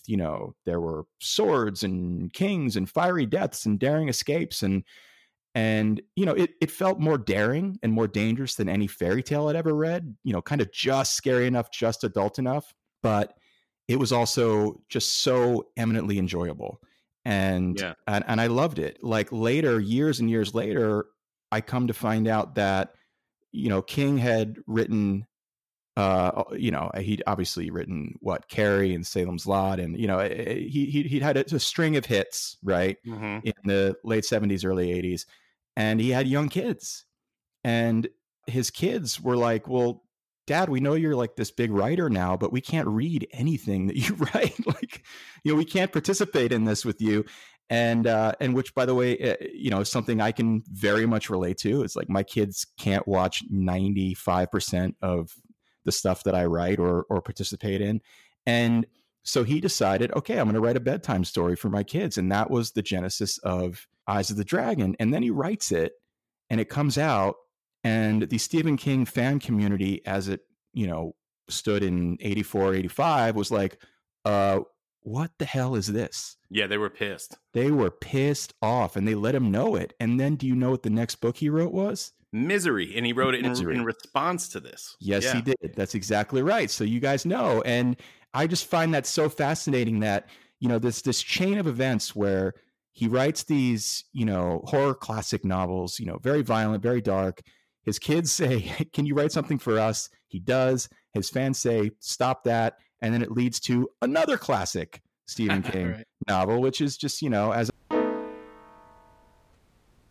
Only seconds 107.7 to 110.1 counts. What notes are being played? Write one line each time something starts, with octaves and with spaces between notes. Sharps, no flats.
A3 B3 D#4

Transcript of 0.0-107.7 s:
you know, there were swords and kings and fiery deaths and daring escapes and and you know it, it felt more daring and more dangerous than any fairy tale i'd ever read you know kind of just scary enough just adult enough but it was also just so eminently enjoyable and Yeah. and, and i loved it like later years and years later i come to find out that you know king had written uh you know he'd obviously written what carrie and salem's lot and you know he he- he'd had a, a string of hits right Mhm. in the late 70s early 80s and he had young kids. And his kids were like well dad we know you're like this big writer now but we can't read anything that you write. Like you know we can't participate in this with you. And uh and which by the way uh, you know is something i can very much relate to it's like my kids can't watch 95% of the stuff that i write or or participate in. And so he decided, okay, I'm going to write a bedtime story for my kids. And that was the genesis of Eyes of the Dragon. And then he writes it and it comes out. And the Stephen King fan community, as it, you know, stood in 84, 85, was like, uh, what the hell is this? Yeah, they were pissed. They were pissed off and they let him know it. And then do you know what the next book he wrote was? Misery, and he wrote it in, in response to this. Yes, Yeah. he did. That's exactly right. So you guys know, and I just find that so fascinating that you know this this chain of events where he writes these you know horror classic novels, you know, very violent, very dark. His kids say, "Can you write something for us?" He does. His fans say, "Stop that," and then it leads to another classic Stephen King Right. novel, which is just, you know, as